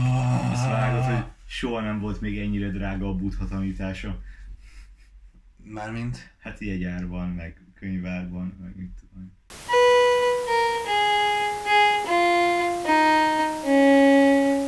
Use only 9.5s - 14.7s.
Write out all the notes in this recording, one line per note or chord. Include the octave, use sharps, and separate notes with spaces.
B4
A#4
G#4
G#4
F4
D#4
C#4